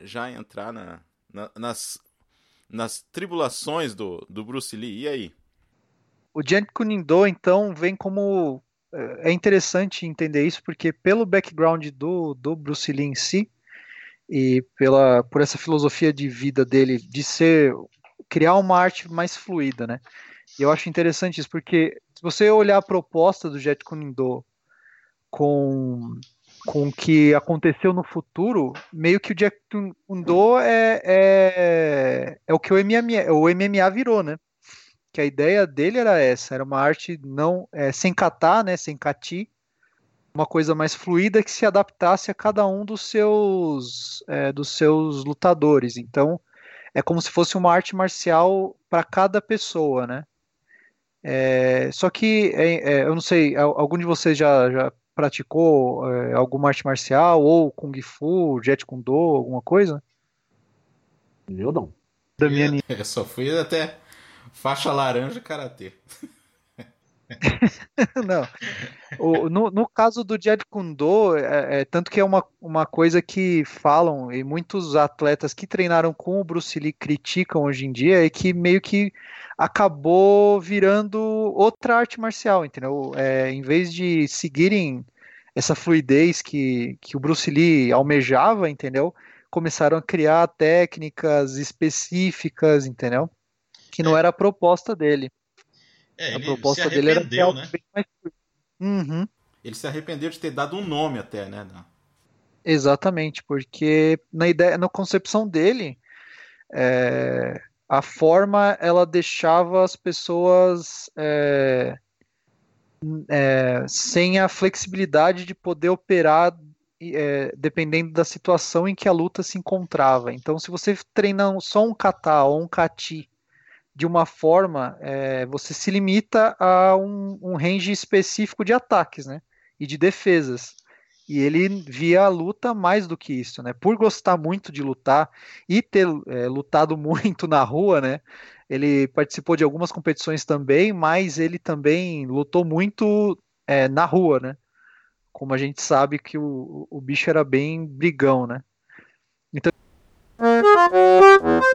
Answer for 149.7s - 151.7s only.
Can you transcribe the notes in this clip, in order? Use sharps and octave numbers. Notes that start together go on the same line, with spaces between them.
A#3
G#4
F4
F#3
G4
E2
C5